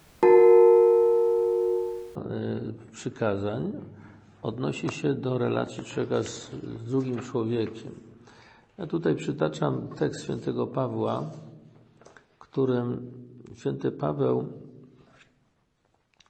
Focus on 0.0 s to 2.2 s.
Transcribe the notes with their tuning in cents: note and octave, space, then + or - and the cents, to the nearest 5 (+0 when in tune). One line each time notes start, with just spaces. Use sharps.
F#4 -25 A#4 +0 A5 +0